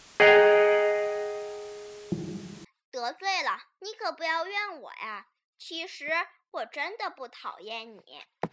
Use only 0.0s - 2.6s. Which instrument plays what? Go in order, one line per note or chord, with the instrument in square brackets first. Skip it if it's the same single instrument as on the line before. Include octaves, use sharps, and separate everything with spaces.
[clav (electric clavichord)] G#4 D#5 F#5 G5 A#5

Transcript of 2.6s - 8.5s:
得罪了你，可不要怨我呀。其实我真的不讨厌你，